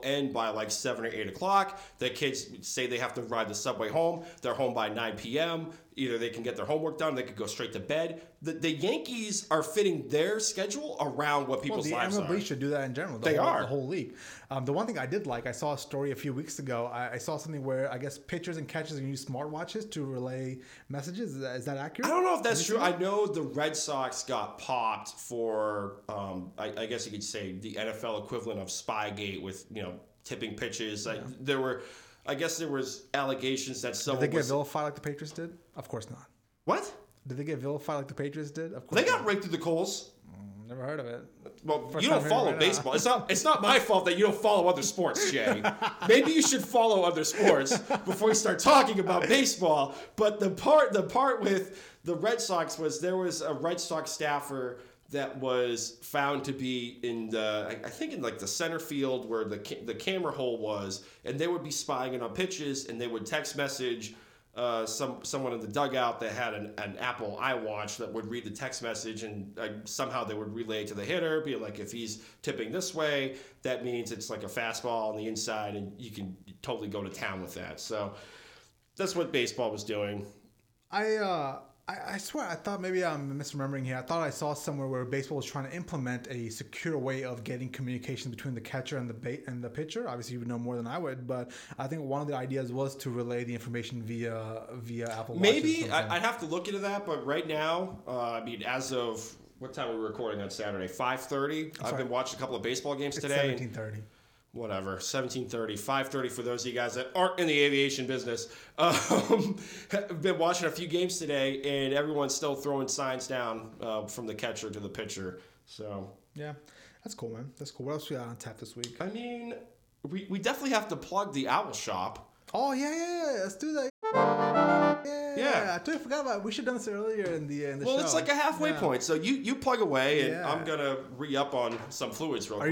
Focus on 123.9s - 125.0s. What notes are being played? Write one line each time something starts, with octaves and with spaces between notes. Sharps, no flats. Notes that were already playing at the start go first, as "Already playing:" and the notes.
A4
D3 G3 A#3 D4 C5
D5
E3 G3 D4 E5
F5
D5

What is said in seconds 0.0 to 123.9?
end by like seven or eight o'clock. The kids say they have to ride the subway home. They're home by nine p.m. Either they can get their homework done, they could go straight to bed. The, the Yankees are fitting their schedule around what people's Well, the lives MLB are. should do that in general. The They whole, are. the whole league. Um, the one thing I did like, I saw a story a few weeks ago. I, I saw something where I guess pitchers and catchers can use smartwatches to relay messages. Is that, is that accurate? I don't know if that's true. I know the Red Sox got popped for, um, I, I guess you could say, the NFL equivalent of Spygate with you know tipping pitches. I, there were, I guess there was allegations that Did someone they get was vilified like the Patriots did? Of course not. what Did they get vilified like the Patriots did? Of course. they got not. raked through the coals. Mm, never heard of it. Well, First you don't follow right now. baseball. It's not. It's not my fault that you don't follow other sports, Jay. Maybe you should follow other sports before you start talking about baseball. But the part, the part with the Red Sox was there was a Red Sox staffer that was found to be in the, I think in like the center field where the ca- the camera hole was, and they would be spying in on pitches, and they would text message uh, some someone in the dugout that had an, an Apple iWatch that would read the text message and uh, somehow they would relay to the hitter, being like, if he's tipping this way, that means it's like a fastball on the inside, and you can totally go to town with that. So that's what baseball was doing. I uh I, I swear I thought maybe I'm misremembering here. I thought I saw somewhere where baseball was trying to implement a secure way of getting communication between the catcher and the bait and the pitcher. Obviously, you would know more than I would, but I think one of the ideas was to relay the information via via Apple. Maybe. I, I'd have to look into that, but right now, uh, I mean, as of what time are we recording on Saturday? Five thirty. I've been watching a couple of baseball games it's today. seventeen thirty. Whatever 1730 530 for those of you guys that aren't in the aviation business um, been watching a few games today and everyone's still throwing signs down uh, from the catcher to the pitcher so Yeah, that's cool, man. That's cool. What else we got on tap this week? i mean we, we definitely have to plug the owl shop Oh yeah, yeah, yeah. Let's do that.